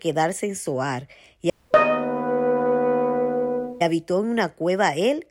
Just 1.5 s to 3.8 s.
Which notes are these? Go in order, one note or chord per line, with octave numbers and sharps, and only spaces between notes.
D#2 B3 B4 D#5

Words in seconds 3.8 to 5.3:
habitó en una cueva él